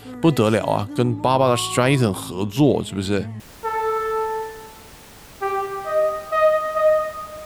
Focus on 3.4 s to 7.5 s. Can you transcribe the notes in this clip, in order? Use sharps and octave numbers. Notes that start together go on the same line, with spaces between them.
A4
G4
D#5
D#5
D#5